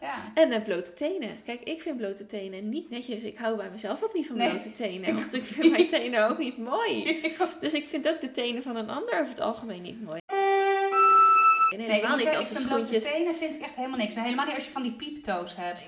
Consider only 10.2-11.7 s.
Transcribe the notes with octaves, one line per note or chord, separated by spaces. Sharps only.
G4
E6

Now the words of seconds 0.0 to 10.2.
Ja. En uh, blote tenen. Kijk, ik vind blote tenen niet netjes. Ik hou bij mezelf ook niet van Nee, blote tenen. Want ik vind mijn tenen ook niet mooi. Dus ik vind ook de tenen van een ander over het algemeen niet mooi.